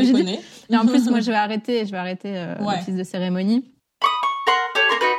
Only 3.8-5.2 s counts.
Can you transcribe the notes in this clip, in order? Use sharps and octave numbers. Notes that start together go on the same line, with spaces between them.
B5 C#6 D#6
C#6
A#4 F#5 C6
G4 A4 C#5
A#3 F4 A#4 C6
D#4 F#4 B4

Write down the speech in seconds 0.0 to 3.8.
tu dit, et en plus moi je vais arrêter je vais arrêter euh, l'office de cérémonie.